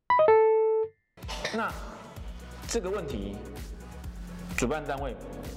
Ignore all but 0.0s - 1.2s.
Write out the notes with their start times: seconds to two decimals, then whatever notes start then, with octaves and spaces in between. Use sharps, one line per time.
0.10 B5
0.19 D#5
0.28 A4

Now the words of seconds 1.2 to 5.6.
那这个问题，主办单位